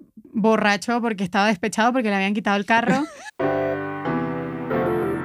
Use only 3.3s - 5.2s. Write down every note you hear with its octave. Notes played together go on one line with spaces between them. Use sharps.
G2 D3 G3 D4 G4 C5 E5
E2 C3 E3
F1 E2 D3 F3 A3 A4 C5
F4 A4
E4 G4